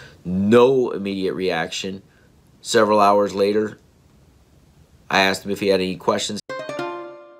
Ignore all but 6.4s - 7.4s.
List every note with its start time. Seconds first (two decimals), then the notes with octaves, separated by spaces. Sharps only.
6.49 C5
6.59 D#5
6.69 D5
6.79 F4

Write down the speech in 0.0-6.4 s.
no immediate reaction. Several hours later, I asked him if he had any questions.